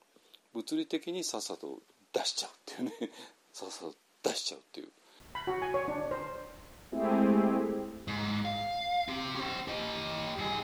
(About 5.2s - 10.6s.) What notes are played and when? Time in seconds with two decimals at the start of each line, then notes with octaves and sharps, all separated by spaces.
5.35 B5
5.47 F#4
5.62 G#5
5.74 C#5
5.88 D4
6.11 C5
6.92 G#3 A3 C4 E4 G4 G#4
8.08 G#2
8.45 F5
9.08 C4 G4
9.36 C#4 C5
9.68 G4 D#5
10.38 G2 G#4